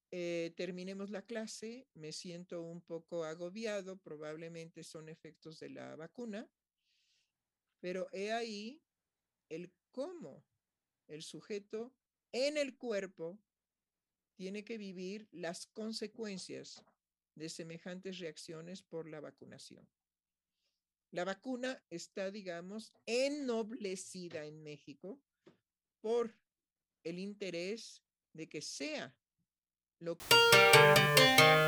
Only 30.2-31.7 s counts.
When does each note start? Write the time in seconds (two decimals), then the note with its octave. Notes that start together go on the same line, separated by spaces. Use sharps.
30.31 A#4
30.52 G3
30.73 D3
30.96 D3
31.17 C4
31.38 D#3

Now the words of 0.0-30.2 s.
eh, terminemos la clase, me siento un poco agobiado, probablemente son efectos de la vacuna, pero he ahí el cómo el sujeto en el cuerpo tiene que vivir las consecuencias de semejantes reacciones por la vacunación. La vacuna está, digamos, ennoblecida en México por el interés de que sea lo